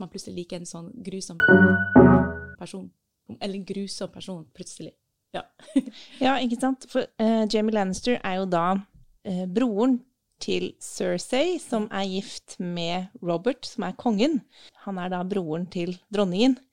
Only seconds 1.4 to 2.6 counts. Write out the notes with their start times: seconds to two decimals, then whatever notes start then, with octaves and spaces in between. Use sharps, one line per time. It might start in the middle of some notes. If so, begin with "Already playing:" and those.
Already playing: F#6
1.48 G2 F#3
1.96 E2 C3 F#3